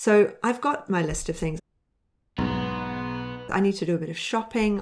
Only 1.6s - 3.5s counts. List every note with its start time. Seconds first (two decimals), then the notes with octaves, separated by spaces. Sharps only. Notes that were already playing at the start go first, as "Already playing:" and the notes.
2.38 B1 G#2 B2 B3